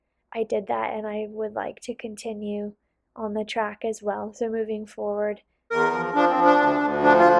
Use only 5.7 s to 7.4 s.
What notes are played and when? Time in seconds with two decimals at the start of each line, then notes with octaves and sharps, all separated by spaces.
5.71 E2 A#4
5.92 F3
6.14 F3 D4
6.29 C4
6.36 F3
6.45 D4
6.59 D2
6.81 D2
7.03 F3 D4
7.18 F4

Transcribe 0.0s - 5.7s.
I did that, and I would like to continue on the track as well. So moving forward,